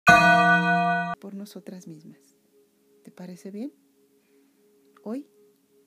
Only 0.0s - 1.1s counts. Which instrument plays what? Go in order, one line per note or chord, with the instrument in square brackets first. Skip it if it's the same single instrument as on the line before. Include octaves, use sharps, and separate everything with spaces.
[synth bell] F3 F5 D6 F#6 D#7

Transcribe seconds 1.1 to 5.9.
por nosotras mismas. ¿Te parece bien? Hoy